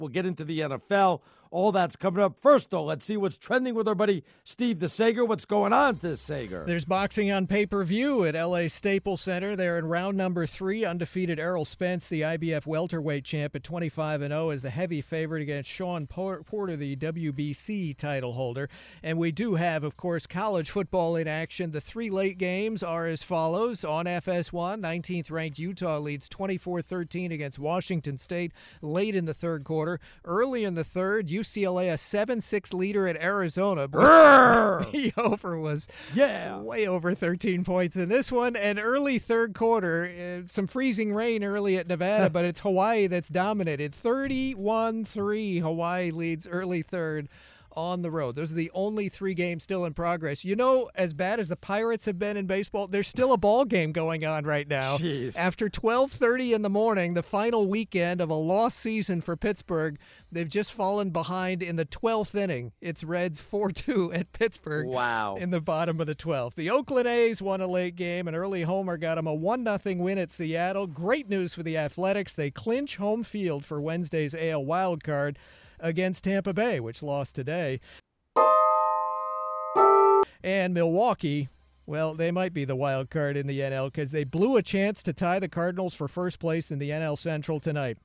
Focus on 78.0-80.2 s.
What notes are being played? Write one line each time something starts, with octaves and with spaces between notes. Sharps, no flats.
C5 D#5 A5
G4 A4 E5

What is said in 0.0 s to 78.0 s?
We'll get into the NFL. All that's coming up. First, though, let's see what's trending with our buddy Steve DeSager. What's going on, DeSager? There's boxing on pay per view at LA Staples Center. They're in round number three. Undefeated Errol Spence, the IBF welterweight champ at 25 and 0, is the heavy favorite against Shawn Porter, the WBC title holder. And we do have, of course, college football in action. The three late games are as follows on FS1. 19th ranked Utah leads 24 13 against Washington State late in the third quarter. Early in the third, UCLA a 7 6 leader at Arizona. the over was yeah. way over 13 points in this one. And early third quarter, uh, some freezing rain early at Nevada, but it's Hawaii that's dominated. 31 3. Hawaii leads early third on the road. Those are the only three games still in progress. You know, as bad as the Pirates have been in baseball, there's still a ball game going on right now. Jeez. After 12:30 in the morning, the final weekend of a lost season for Pittsburgh, they've just fallen behind in the 12th inning. It's Reds 4-2 at Pittsburgh. Wow. In the bottom of the 12th. The Oakland A's won a late game. An early homer got them a 1-0 win at Seattle. Great news for the Athletics. They clinch home field for Wednesday's AL wild card against Tampa Bay, which lost today.